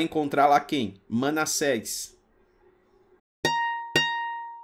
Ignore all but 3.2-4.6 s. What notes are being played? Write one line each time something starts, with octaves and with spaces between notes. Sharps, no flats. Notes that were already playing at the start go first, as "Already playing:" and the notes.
A#5
A#5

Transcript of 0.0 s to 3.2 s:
encontrar lá quem? Manassés.